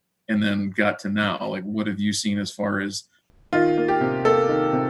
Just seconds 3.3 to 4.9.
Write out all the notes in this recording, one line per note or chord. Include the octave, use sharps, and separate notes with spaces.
D#3 F4
A#3
G4
C3
A#3 A4
D#3
C3